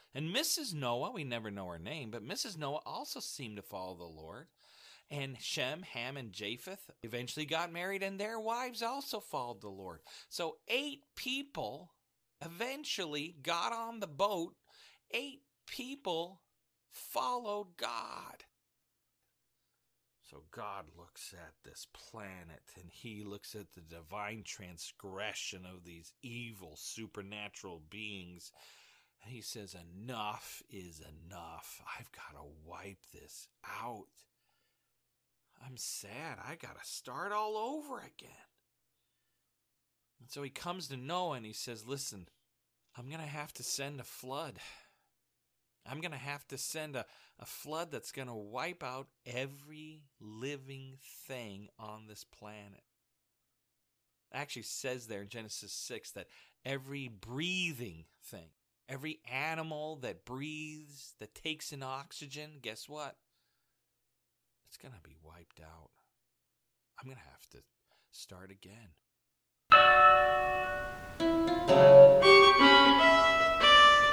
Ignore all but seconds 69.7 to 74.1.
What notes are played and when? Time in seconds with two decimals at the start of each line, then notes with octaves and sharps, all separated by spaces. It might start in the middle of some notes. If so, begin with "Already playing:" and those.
69.72 F#4 D5 E6
71.20 E4
71.47 F4
71.68 C#3 F#3 G#3 A3
72.22 G4 C#6
72.59 C#4 B5
72.99 E5
73.61 D5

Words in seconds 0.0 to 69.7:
And Mrs. Noah, we never know her name, but Mrs. Noah also seemed to follow the Lord. And Shem, Ham, and Japheth eventually got married, and their wives also followed the Lord. So eight people eventually got on the boat. Eight people followed God. So God looks at this planet and he looks at the divine transgression of these evil supernatural beings. And he says, Enough is enough. I've got to wipe this out. I'm sad. I got to start all over again. And so he comes to Noah and he says, Listen, I'm going to have to send a flood. I'm going to have to send a, a flood that's going to wipe out every living thing on this planet. It actually says there in Genesis 6 that every breathing thing, every animal that breathes, that takes in oxygen, guess what? It's going to be wiped out. I'm going to have to start again.